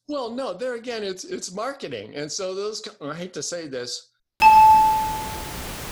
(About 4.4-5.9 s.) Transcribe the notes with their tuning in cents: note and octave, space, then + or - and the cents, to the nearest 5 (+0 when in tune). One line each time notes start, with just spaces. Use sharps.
A5 -15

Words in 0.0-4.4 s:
Well, no, there again, it's it's marketing, and so those. I hate to say this,